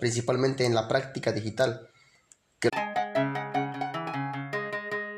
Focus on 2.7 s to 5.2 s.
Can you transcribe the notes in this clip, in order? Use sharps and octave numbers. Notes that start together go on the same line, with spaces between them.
A5
G#3 G#5
G#3 F#5
C#3 E5
G#3 F#5
C#3 F#5
C#3
F#5
E3
G#5
C#3
C#3
G#3
G#3
G#3